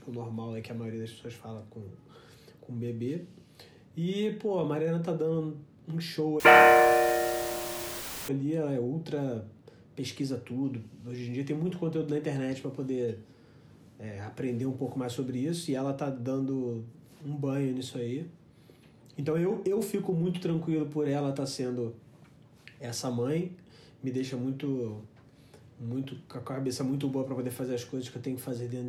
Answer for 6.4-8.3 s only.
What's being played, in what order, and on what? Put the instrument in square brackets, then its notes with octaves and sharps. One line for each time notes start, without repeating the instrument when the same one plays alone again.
[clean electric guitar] F4 A#4 D5 D#5 F#5